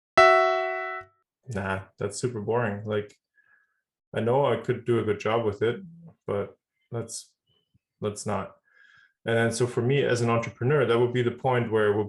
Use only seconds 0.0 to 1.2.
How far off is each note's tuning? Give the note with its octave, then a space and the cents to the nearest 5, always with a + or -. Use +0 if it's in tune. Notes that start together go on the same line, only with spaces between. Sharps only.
F#4 +10 E5 +0